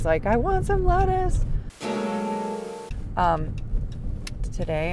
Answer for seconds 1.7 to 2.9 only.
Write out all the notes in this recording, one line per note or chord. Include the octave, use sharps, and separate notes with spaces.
D2 G2 F#3 G#3 A#3 A4